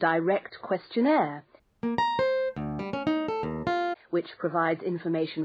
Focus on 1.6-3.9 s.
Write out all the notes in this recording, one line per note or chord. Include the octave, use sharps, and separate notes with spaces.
A#3
A#5
C5
D2
G3
C#4
D#4
A4
D#2
F4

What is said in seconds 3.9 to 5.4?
which provides information